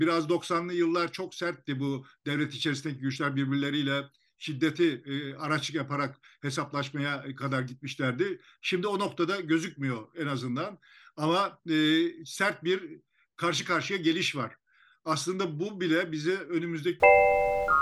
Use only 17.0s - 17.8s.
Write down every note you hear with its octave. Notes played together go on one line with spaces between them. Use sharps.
B4 D5 G5 B5 C7 E7
C#6 D#6 F6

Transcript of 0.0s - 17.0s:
Biraz 90'lı yıllar çok sertti bu devlet içerisindeki güçler birbirleriyle şiddeti e, araç yaparak hesaplaşmaya kadar gitmişlerdi. Şimdi o noktada gözükmüyor en azından. Ama e, sert bir karşı karşıya geliş var aslında bu bile bize önümüzdeki